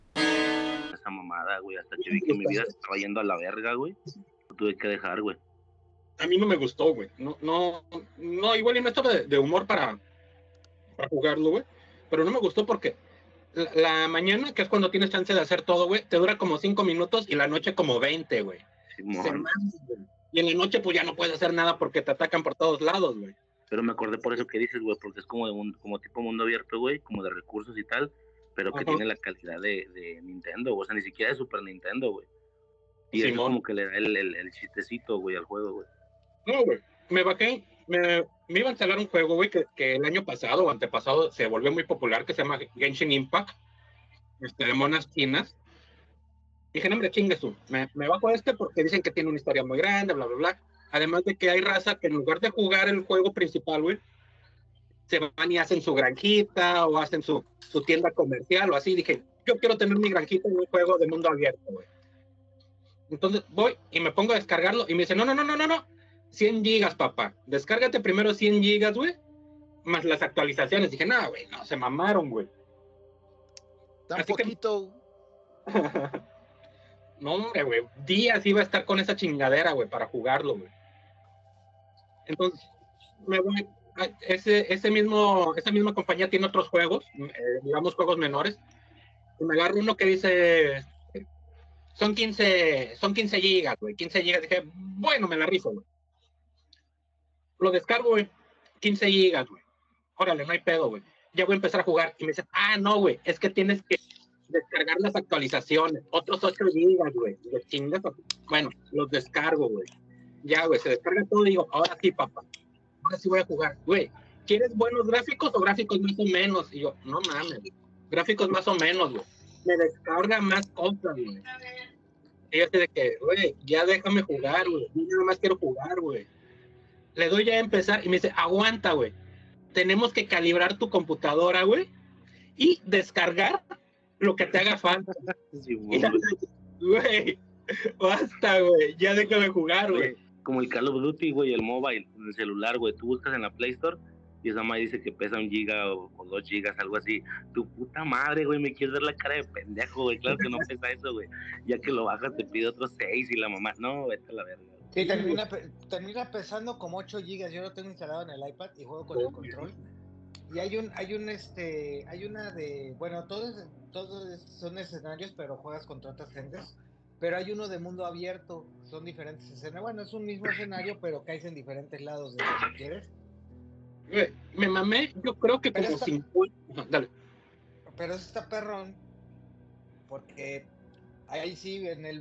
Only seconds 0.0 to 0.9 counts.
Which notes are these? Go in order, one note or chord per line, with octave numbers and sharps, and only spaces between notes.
D3 B3 D#4